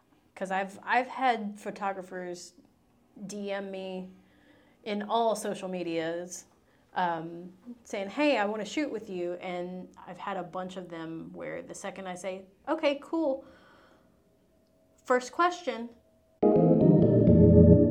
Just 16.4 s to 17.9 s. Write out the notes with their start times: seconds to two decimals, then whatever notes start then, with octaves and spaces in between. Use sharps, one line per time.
16.43 G#3 A#3 D#4 F4 G#4
16.56 E3 A3 C4
16.81 D3 E3 F3 G3 D#4
17.02 A#2 G3 A3 D4
17.27 F2 A#2 E3 G#3 D4